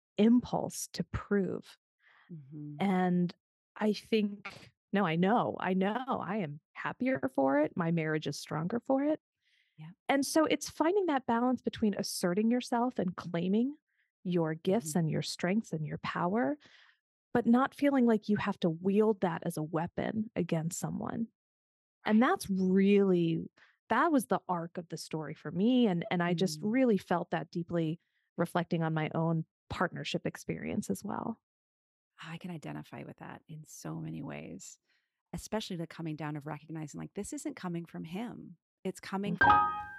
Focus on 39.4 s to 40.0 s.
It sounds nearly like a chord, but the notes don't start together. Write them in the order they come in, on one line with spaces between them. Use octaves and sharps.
G6 A#5 G#5 D#6